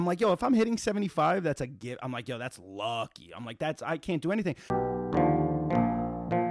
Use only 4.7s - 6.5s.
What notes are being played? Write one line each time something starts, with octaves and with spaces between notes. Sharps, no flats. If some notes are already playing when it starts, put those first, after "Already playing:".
Already playing: B1 B2 G4
D#2 D3 F3
A#1 A#2 F3
A#2 F3